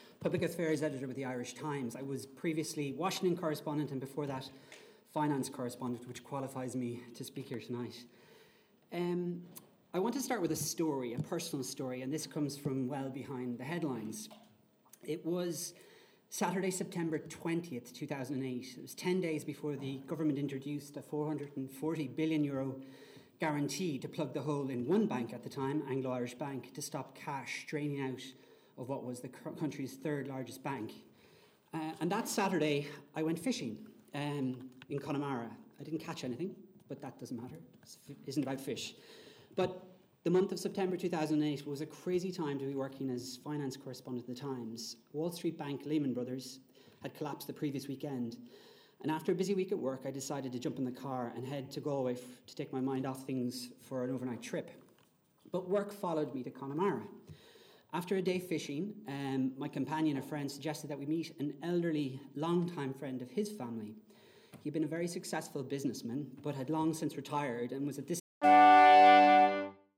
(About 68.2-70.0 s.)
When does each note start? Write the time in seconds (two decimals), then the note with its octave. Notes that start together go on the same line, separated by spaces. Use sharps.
68.44 G2 D4 F#5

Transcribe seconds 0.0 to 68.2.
public affairs editor with the Irish Times. I was previously Washington correspondent, and before that, finance correspondent, which qualifies me to speak here tonight. Um, I want to start with a story, a personal story, and this comes from well behind the headlines. It was Saturday, September 20th, 2008. It was 10 days before the government introduced a 440 billion euro guarantee to plug the hole in one bank at the time, Anglo Irish Bank, to stop cash draining out of what was the country's third largest bank. Uh, and that Saturday, I went fishing um, in Connemara. I didn't catch anything, but that doesn't matter. It isn't about fish. But the month of September 2008 was a crazy time to be working as finance correspondent at the Times. Wall Street bank Lehman Brothers had collapsed the previous weekend. And after a busy week at work, I decided to jump in the car and head to Galway f- to take my mind off things for an overnight trip. But work followed me to Connemara. After a day fishing, um, my companion, a friend, suggested that we meet an elderly, long-time friend of his family. He'd been a very successful businessman, but had long since retired and was at this